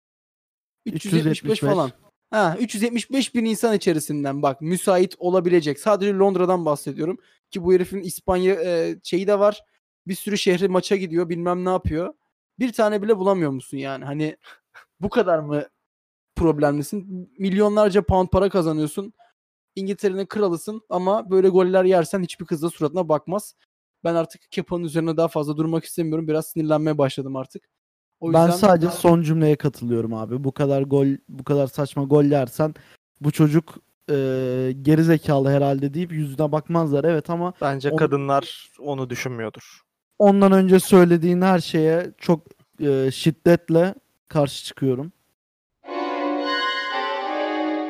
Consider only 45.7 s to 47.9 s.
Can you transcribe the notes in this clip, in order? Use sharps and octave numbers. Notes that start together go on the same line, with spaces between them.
C#4 D4 F4 F#4 B4 C#5
C6 F#6 G#6 A#6
C4 G4 A4 C#5
D#4 F#4 G#4 C#5 D5